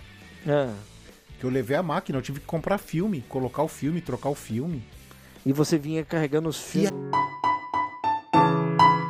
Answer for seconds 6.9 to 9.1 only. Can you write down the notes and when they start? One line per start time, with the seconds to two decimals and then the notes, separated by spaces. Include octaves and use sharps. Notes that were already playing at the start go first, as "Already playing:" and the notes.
Already playing: C#3 F#3
7.13 B5
7.44 B5
7.74 B5
8.04 A5
8.33 C#3 E3 A5
8.79 B5